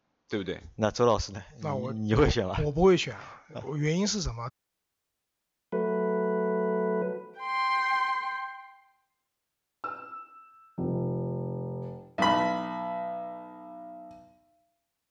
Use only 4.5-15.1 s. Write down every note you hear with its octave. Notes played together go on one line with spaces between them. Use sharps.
F#3 A3 B4
G5 C6
E6
F1
B1 B5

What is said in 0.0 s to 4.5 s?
对不对？那周老师呢？那我你你会选吗？我不会选，我原因是什么？